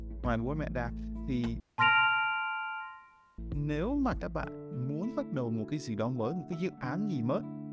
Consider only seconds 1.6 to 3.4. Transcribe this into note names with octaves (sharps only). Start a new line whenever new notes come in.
A5 C6 F6 A#6 D7 F7